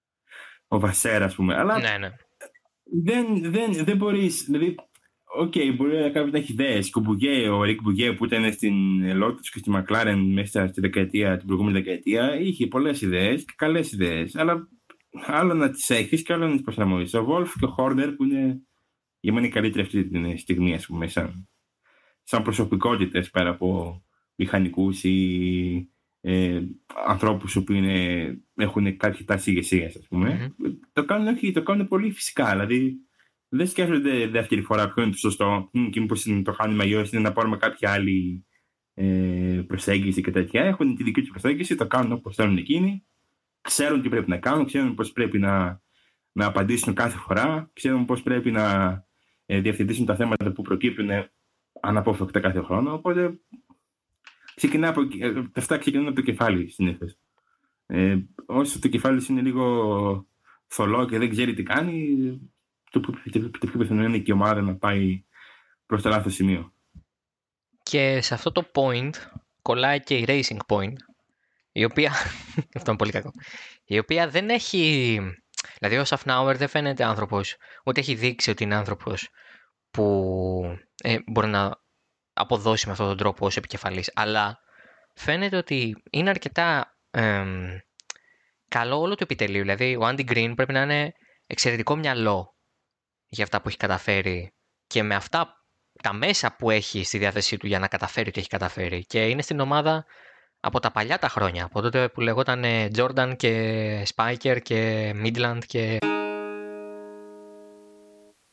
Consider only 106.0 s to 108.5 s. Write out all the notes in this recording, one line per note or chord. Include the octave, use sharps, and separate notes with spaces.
G#3 D#4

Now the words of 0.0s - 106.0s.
ο Βασέρα, ας πούμε. Αλλά ναι, ναι. δεν, δεν, δεν μπορείς. Δηλαδή, Ok, okay, μπορεί να κάποιος να έχει ιδέες. Ο ο Ερίκ Μπουλιέ που ήταν στην Lotus και στη Μακλάρεν μέσα στη δεκαετία, την προηγούμενη δεκαετία, είχε πολλές ιδέες και καλές ιδέες. Αλλά άλλο να τις έχεις και άλλο να τις προσαρμόζεις. Ο Βόλφ και ο Χόρνερ που είναι για μένα οι καλύτεροι αυτή τη στιγμή, ας πούμε, σαν, σαν προσωπικότητες πέρα από μηχανικούς ή ε, ανθρώπους που είναι, έχουν κάποια τάση ηγεσία, ας πούμε. Mm-hmm. Το, κάνουν, το κάνουν πολύ φυσικά. Δηλαδή, δεν σκέφτονται δεύτερη φορά ποιο είναι το σωστό και μήπως το κάνουμε αλλιώ είναι να πάρουμε κάποια άλλη ε, προσέγγιση και τέτοια. Έχουν τη δική τους προσέγγιση, το κάνουν όπως θέλουν εκείνοι. Ξέρουν τι πρέπει να κάνουν, ξέρουν πώς πρέπει να, να απαντήσουν κάθε φορά, ξέρουν πώς πρέπει να ε, διευθυντήσουν τα θέματα που προκύπτουν αναπόφευκτα κάθε χρόνο. Οπότε ξεκινά από, ε, αυτά ξεκινούν από το κεφάλι συνήθως. Ε, όσο το κεφάλι είναι λίγο θολό και δεν ξέρει τι κάνει, το, πιο πιθανό είναι και η ομάδα να πάει προς το λάθος σημείο. Και σε αυτό το point κολλάει και η Racing Point, η οποία, αυτό είναι πολύ κακό, η οποία δεν έχει, δηλαδή ο Σαφνάουερ δεν φαίνεται άνθρωπος, ούτε έχει δείξει ότι είναι άνθρωπος που ε, μπορεί να αποδώσει με αυτόν τον τρόπο ως επικεφαλής, αλλά φαίνεται ότι είναι αρκετά καλό όλο το επιτελείο, δηλαδή ο Άντι Γκριν πρέπει να είναι εξαιρετικό μυαλό για αυτά που έχει καταφέρει και με αυτά τα μέσα που έχει στη διάθεσή του για να καταφέρει ό,τι έχει καταφέρει. Και είναι στην ομάδα από τα παλιά τα χρόνια, από τότε που λεγόταν Jordan και Spiker και Midland και